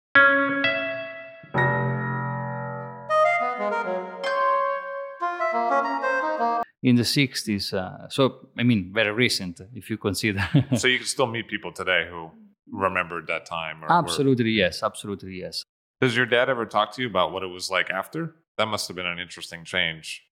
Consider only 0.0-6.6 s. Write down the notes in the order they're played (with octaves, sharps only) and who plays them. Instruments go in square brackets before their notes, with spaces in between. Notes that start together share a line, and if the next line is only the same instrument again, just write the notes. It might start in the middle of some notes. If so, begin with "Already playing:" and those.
[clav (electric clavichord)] C#4
E5
[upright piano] F1 A#6
[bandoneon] D#5
F5
B3
G#3
A#4
F#3
[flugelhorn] C#5 [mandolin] C6 G6
[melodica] F4
E5
A#3
C#4
A#5
C5
D#4
A#3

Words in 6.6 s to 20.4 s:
in the 60s. Uh, so, I mean, very recent, if you consider. so, you can still meet people today who remembered that time? absolutely, were... yes. Absolutely, yes. Does your dad ever talk to you about what it was like after? That must have been an interesting change.